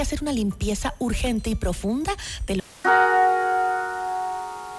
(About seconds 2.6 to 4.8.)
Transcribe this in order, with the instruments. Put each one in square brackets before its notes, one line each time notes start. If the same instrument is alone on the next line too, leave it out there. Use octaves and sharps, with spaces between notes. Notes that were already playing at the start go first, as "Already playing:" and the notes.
[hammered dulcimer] F#4 G#4 A#4 F#5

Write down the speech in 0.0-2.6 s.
hacer una limpieza urgente y profunda del